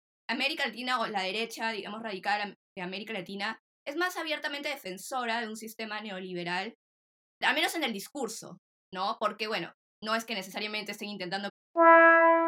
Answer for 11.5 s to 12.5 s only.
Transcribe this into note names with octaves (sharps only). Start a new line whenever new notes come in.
E4